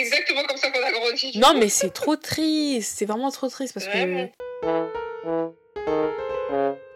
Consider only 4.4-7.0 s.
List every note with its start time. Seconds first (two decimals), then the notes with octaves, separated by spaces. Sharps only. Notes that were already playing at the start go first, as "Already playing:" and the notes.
Already playing: B4
4.63 E3 A4
4.95 A#4
5.25 E3
5.76 G#4
5.87 D#3 A4
6.03 A#4
6.18 C5
6.29 C5
6.34 B4
6.49 C#3 C5